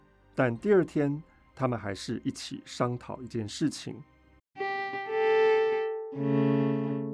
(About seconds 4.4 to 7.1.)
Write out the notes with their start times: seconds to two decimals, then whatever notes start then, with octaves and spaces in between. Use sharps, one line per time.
4.58 G4
5.09 G4 A4
6.16 C#3 A3